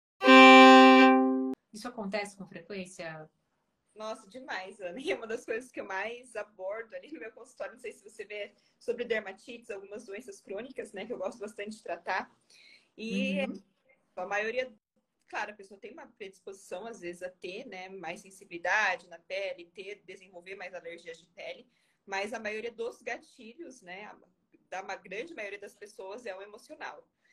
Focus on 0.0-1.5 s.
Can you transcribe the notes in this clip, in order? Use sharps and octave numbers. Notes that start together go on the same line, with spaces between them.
C4 G4